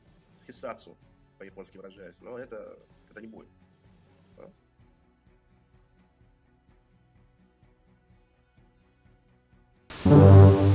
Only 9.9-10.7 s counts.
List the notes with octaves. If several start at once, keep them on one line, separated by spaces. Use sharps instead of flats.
F#2
D3
G2